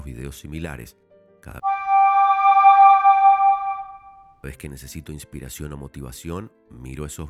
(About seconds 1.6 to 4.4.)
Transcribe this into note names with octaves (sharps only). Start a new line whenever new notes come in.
G5 D6